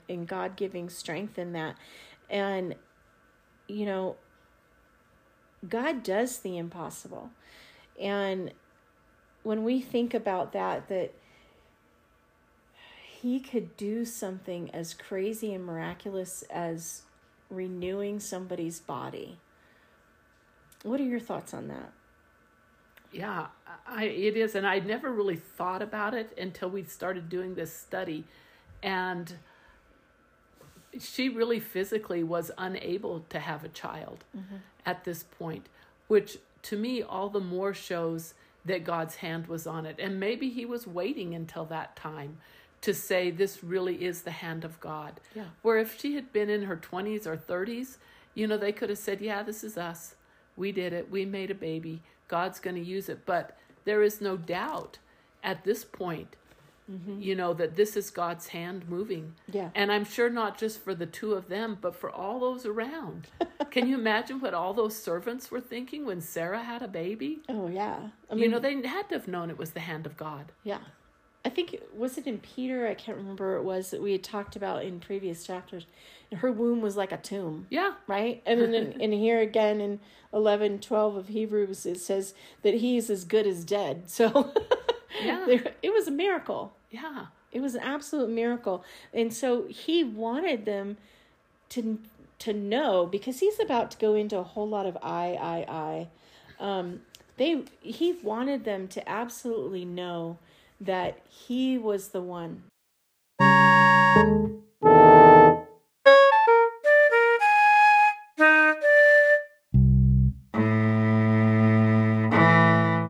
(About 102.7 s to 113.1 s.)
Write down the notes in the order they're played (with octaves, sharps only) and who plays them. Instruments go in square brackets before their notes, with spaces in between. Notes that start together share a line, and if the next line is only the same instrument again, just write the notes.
[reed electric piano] C#3 G3 [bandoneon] C#5 A#5
[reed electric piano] D#2 G#3 A4
[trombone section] E2 C3 D#3 A4
[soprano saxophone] C#5
A5
A#4
[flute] D5
A#4
G#5
D#4
D5
[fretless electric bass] C2
[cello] A2
A2 E3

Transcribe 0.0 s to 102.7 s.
in God giving strength in that. And you know, God does the impossible. And when we think about that that he could do something as crazy and miraculous as renewing somebody's body. What are your thoughts on that? Yeah, I, it is. And I'd never really thought about it until we started doing this study. And she really physically was unable to have a child mm-hmm. at this point, which to me all the more shows that God's hand was on it. And maybe he was waiting until that time to say this really is the hand of God. Yeah. Where if she had been in her 20s or 30s, you know, they could have said, yeah, this is us. We did it. We made a baby. God's going to use it. But there is no doubt at this point, mm-hmm. you know, that this is God's hand moving. Yeah. And I'm sure not just for the two of them, but for all those around. Can you imagine what all those servants were thinking when Sarah had a baby? Oh, yeah. I mean, you know, they had to have known it was the hand of God. Yeah. I think was it in Peter? I can't remember. It was that we had talked about in previous chapters. Her womb was like a tomb. Yeah. Right. And then in, in, here again in eleven twelve of Hebrews it says that he's as good as dead. So yeah, there, it was a miracle. Yeah. It was an absolute miracle, and so he wanted them to to know because he's about to go into a whole lot of I I I. Um, they he wanted them to absolutely know that he was the one